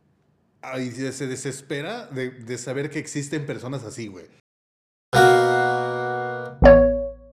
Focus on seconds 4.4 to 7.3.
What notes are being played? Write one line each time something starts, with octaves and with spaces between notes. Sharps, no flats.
B2 A#3 F#4
A1 B3 C#5